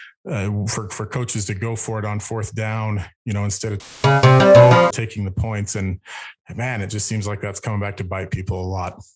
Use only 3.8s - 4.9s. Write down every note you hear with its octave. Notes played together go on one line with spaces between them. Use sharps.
C#3
C3
G3
B2
F3